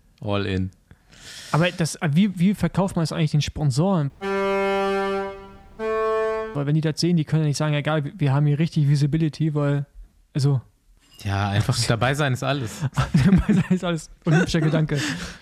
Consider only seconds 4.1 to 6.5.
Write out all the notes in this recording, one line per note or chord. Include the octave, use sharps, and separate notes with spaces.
G3
A3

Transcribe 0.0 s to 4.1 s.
ja. all in. Aber das, wie, wie verkauft man es eigentlich den Sponsoren?